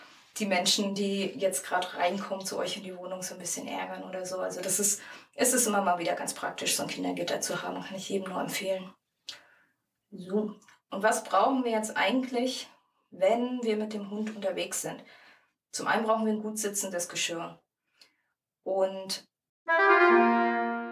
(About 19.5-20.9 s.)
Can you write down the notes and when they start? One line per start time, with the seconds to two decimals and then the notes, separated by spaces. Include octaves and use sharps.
19.68 E4
19.79 G4
19.89 F4
19.99 F4
20.09 A#3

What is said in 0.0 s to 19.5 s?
die Menschen, die jetzt gerade reinkommen zu euch in die Wohnung, so ein bisschen ärgern oder so. Also das ist, es ist immer mal wieder ganz praktisch, so ein Kindergitter zu haben, kann ich jedem nur empfehlen. So. Und was brauchen wir jetzt eigentlich, wenn wir mit dem Hund unterwegs sind? Zum einen brauchen wir ein gut sitzendes Geschirr. Und